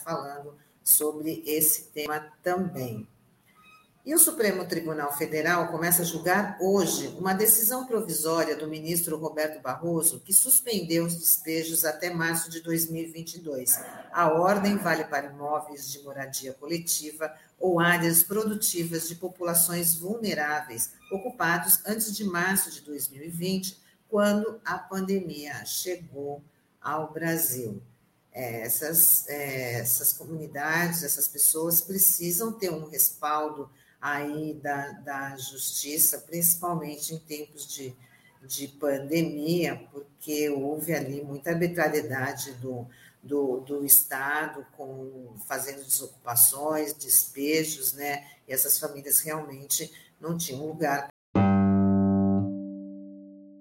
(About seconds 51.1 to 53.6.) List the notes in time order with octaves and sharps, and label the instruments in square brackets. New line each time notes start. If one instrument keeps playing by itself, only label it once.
[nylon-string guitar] G2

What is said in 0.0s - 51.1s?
falando sobre esse tema também. E o Supremo Tribunal Federal começa a julgar hoje uma decisão provisória do ministro Roberto Barroso que suspendeu os despejos até março de 2022. A ordem vale para imóveis de moradia coletiva ou áreas produtivas de populações vulneráveis ocupados antes de março de 2020, quando a pandemia chegou ao Brasil. É, essas, é, essas comunidades, essas pessoas precisam ter um respaldo aí da, da justiça, principalmente em tempos de, de pandemia, porque houve ali muita arbitrariedade do, do, do Estado, com, fazendo desocupações, despejos, né? E essas famílias realmente não tinham lugar